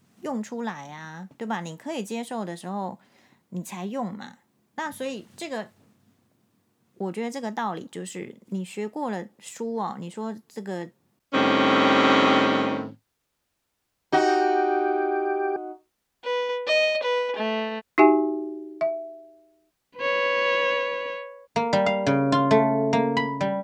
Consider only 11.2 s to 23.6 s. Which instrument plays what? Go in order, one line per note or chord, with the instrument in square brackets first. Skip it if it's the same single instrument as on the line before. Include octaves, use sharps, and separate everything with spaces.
[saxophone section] A2 D#3 G3 C4 C#4
[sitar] D#4 F#4 [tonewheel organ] G4
[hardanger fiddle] B4
D#5
B4
A3
[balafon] D#4 F#4 G4 E5 G#5
E5
[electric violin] B4 C#5
[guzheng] A#3
G3
F5
C#3
F4
A3
A#3
B5
G3